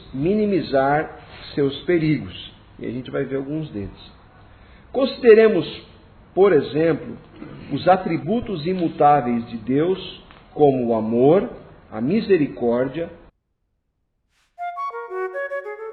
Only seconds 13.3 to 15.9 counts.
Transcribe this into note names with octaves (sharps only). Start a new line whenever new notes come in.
F5
C#6
A#4
F#4
C#5
C#5
G#4
A4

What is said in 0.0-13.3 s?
minimizar seus perigos. E a gente vai ver alguns deles. Consideremos, por exemplo, os atributos imutáveis de Deus, como o amor, a misericórdia,